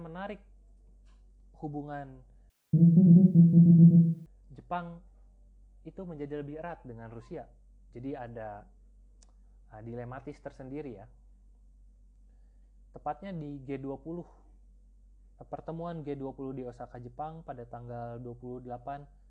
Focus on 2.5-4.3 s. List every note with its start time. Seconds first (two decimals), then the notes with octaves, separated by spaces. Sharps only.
2.73 D#3
2.78 E3
2.96 F#3
3.06 E3
3.16 F#3
3.35 E3
3.53 E3
3.66 E3
3.78 E3
3.90 E3